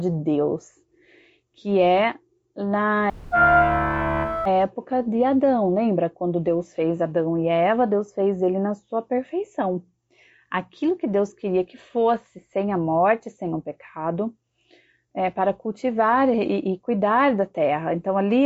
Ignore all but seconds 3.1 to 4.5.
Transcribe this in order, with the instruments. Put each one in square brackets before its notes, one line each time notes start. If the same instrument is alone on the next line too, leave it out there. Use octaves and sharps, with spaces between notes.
[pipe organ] D2 D3 A3 E4 [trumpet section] F5
[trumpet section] E5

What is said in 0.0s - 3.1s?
de Deus, que é na